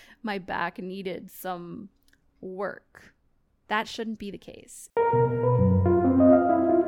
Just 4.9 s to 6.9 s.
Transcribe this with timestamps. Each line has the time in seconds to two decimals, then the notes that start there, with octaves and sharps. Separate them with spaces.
4.97 A#4
5.13 B2
5.43 B4
5.59 F#2
5.86 F4
6.05 C4
6.20 D#5
6.33 F5
6.49 E4
6.69 F4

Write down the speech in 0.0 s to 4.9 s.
my back needed some work. That shouldn't be the case.